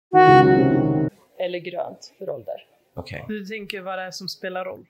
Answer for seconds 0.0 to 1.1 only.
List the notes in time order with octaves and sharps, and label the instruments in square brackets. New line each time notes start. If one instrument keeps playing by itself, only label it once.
[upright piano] D#3 [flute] F#4
[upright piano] C#2
F#3
C3
D#3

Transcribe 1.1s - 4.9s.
eller grönt för ålder. Okej. Du tänker vad det är som spelar roll.